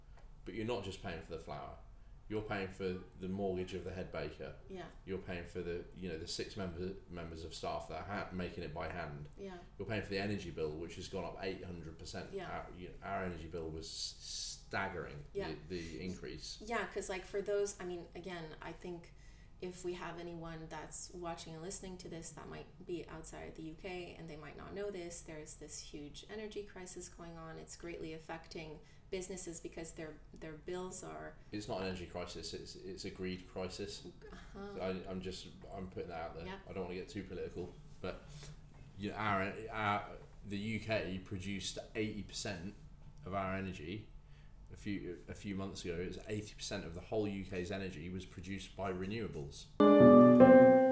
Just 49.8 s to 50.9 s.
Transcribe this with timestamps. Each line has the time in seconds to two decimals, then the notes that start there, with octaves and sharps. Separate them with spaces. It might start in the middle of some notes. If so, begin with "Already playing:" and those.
Already playing: G#3 D4 D5
50.00 B2
50.40 C4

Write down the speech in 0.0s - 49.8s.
but you're not just paying for the flour. You're paying for the mortgage of the head baker. Yeah, You're paying for the you know the six members members of staff that are ha- making it by hand. yeah. You're paying for the energy bill, which has gone up eight hundred percent. Yeah. Our, you know, our energy bill was staggering. Yeah. The, the increase. Yeah, because like for those, I mean, again, I think if we have anyone that's watching and listening to this that might be outside the UK and they might not know this, there's this huge energy crisis going on. It's greatly affecting businesses because their their bills are. It's not an energy crisis. It's it's a greed crisis. Uh-huh. I, I'm just I'm putting that out there. Yeah. I don't want to get too political, but you know, our, our the UK produced eighty percent of our energy a few a few months ago, it was eighty percent of the whole UK's energy was produced by renewables.